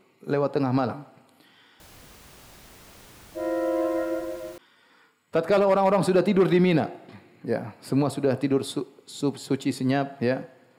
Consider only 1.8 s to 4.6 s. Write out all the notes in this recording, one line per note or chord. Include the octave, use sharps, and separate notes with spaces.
E4 F4 C5 D#5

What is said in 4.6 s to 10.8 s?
Tatkala orang-orang sudah tidur di Mina, ya, semua sudah tidur su, su, suci senyap, ya,